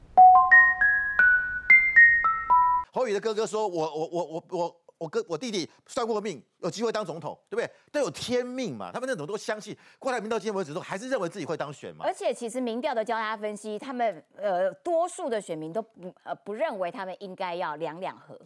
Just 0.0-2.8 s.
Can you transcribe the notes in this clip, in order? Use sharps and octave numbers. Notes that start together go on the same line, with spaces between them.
F#5
C6
A#6
G#6
F#6
C7
A#6
E6
B5